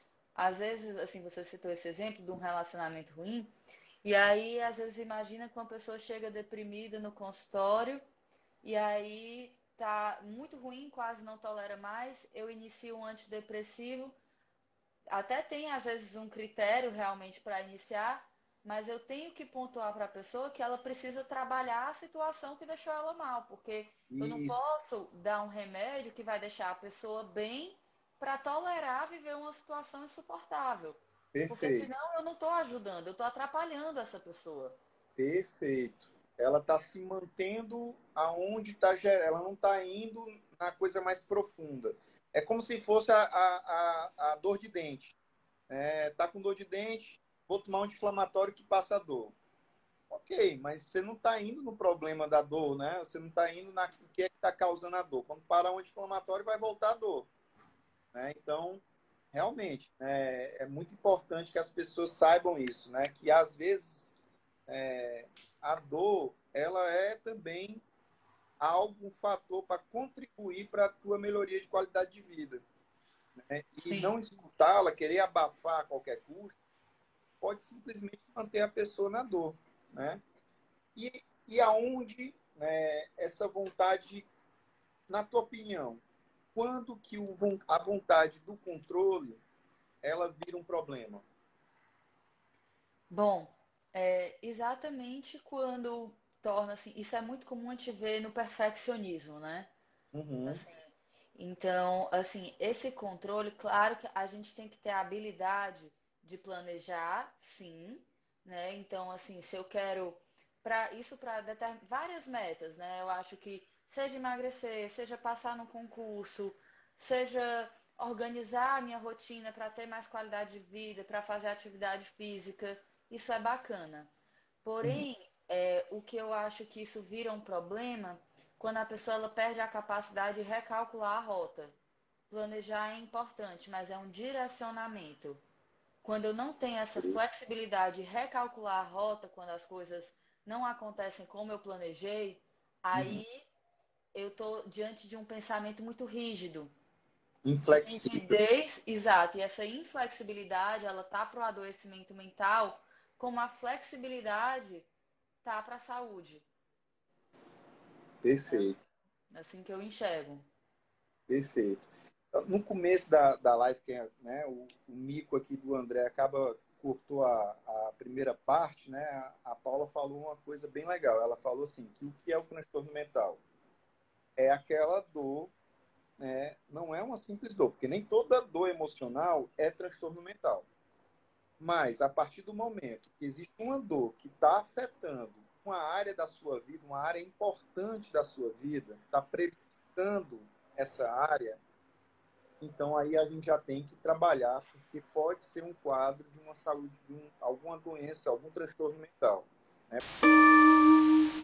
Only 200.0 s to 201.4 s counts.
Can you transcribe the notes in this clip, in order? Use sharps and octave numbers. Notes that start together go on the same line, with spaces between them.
D#4 D5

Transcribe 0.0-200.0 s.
às vezes, assim, você citou esse exemplo de um relacionamento ruim, e aí, às vezes, imagina que uma pessoa chega deprimida no consultório e aí tá muito ruim, quase não tolera mais, eu inicio um antidepressivo. Até tem às vezes um critério realmente para iniciar, mas eu tenho que pontuar para a pessoa que ela precisa trabalhar a situação que deixou ela mal, porque Isso. eu não posso dar um remédio que vai deixar a pessoa bem para tolerar viver uma situação insuportável. Perfeito. Porque senão eu não estou ajudando, eu estou atrapalhando essa pessoa. Perfeito ela está se mantendo aonde está ela não está indo na coisa mais profunda. É como se fosse a, a, a, a dor de dente. É, tá com dor de dente, vou tomar um anti-inflamatório que passa a dor. Ok, mas você não está indo no problema da dor, né? Você não está indo na que é que está causando a dor. Quando parar o anti-inflamatório, vai voltar a dor. Né? Então, realmente, é, é muito importante que as pessoas saibam isso, né? Que às vezes é, a dor ela é também algo, um fator para contribuir para a tua melhoria de qualidade de vida. Né? E Sim. não escutá-la, querer abafar a qualquer custo, pode simplesmente manter a pessoa na dor. Né? E, e aonde né, essa vontade, na tua opinião, quando que o, a vontade do controle ela vira um problema? Bom, é exatamente quando torna assim. Isso é muito comum a gente ver no perfeccionismo, né? Uhum. Assim, então, assim, esse controle, claro que a gente tem que ter a habilidade de planejar, sim, né? Então, assim, se eu quero para isso para várias metas, né? Eu acho que seja emagrecer, seja passar no concurso, seja organizar a minha rotina para ter mais qualidade de vida, para fazer atividade física, isso é bacana. Porém, uhum. é, o que eu acho que isso vira um problema quando a pessoa ela perde a capacidade de recalcular a rota. Planejar é importante, mas é um direcionamento. Quando eu não tenho essa flexibilidade de recalcular a rota quando as coisas não acontecem como eu planejei, aí uhum. eu estou diante de um pensamento muito rígido. Inflexível. Rigidez, exato. E essa inflexibilidade, ela tá para o adoecimento mental, como a flexibilidade tá para a saúde. Perfeito. É assim que eu enxergo. Perfeito. No começo da, da live, quem é, né, o, o mico aqui do André acaba cortou a, a primeira parte, né? A Paula falou uma coisa bem legal. Ela falou assim que o que é o transtorno mental é aquela dor né, não é uma simples dor, porque nem toda dor emocional é transtorno mental. Mas a partir do momento que existe uma dor que está afetando uma área da sua vida, uma área importante da sua vida, está prejudicando essa área, então aí a gente já tem que trabalhar, porque pode ser um quadro de uma saúde, de um, alguma doença, algum transtorno mental, né?